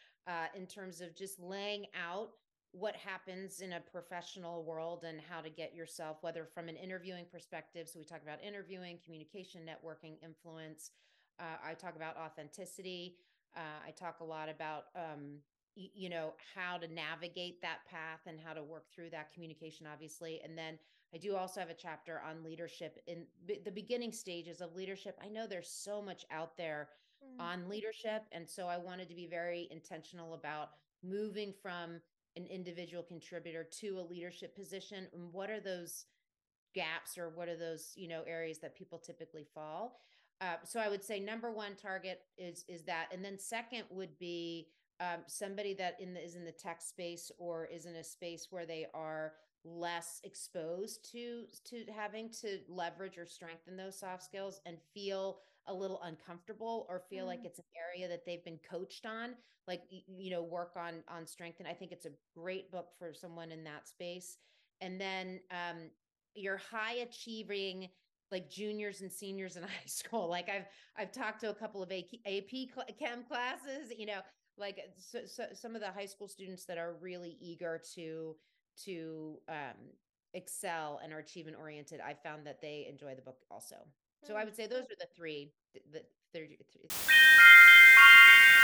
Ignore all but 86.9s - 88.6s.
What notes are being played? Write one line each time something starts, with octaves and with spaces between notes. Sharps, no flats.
G6 A#6 D#7 G7
F6 C7 D#7 G7
G6 C7 G7
C#6 F6 C7 F7
G6 C#7 G7